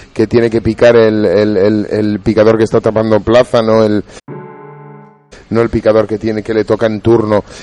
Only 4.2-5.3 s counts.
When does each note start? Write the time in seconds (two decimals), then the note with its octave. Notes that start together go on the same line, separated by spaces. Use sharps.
4.28 D3 F#3 G#3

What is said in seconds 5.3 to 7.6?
no el picador que tiene que le toca en turno